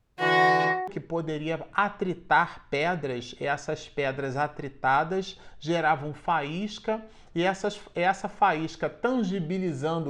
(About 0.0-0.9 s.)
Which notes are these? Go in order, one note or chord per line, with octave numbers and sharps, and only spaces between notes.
D3 E3 F#4 A#6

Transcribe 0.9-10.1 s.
que poderia atritar pedras, essas pedras atritadas geravam faísca e essas, essa faísca tangibilizando